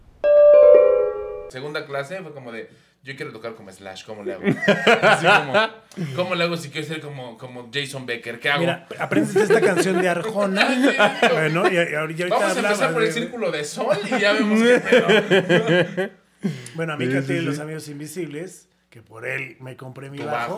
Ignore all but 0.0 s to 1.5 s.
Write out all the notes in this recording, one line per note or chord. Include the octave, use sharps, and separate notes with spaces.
D5
D5
C5
B4
G#4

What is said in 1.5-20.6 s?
segunda clase fue como de, yo quiero tocar como Slash, ¿cómo le hago? Así como, ¿cómo le hago si quiero ser como, como Jason Becker? ¿Qué hago? Mira, aprendes esta canción de Arjona. Bueno, y, y ahorita Vamos a empezar por el círculo de sol y ya vemos qué pedo. Bueno, a mí Sí, sí. los Amigos Invisibles, que por él me compré mi bajo.